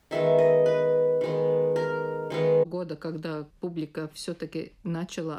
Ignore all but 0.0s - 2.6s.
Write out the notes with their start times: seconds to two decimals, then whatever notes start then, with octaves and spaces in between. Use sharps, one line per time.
0.11 D#3 G#3 B3 E5
0.39 D#5
0.66 B4
1.21 D#3 G#3 B3
1.76 A#4
2.30 D#3 G#3 B3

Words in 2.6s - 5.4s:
года, когда публика все таки начала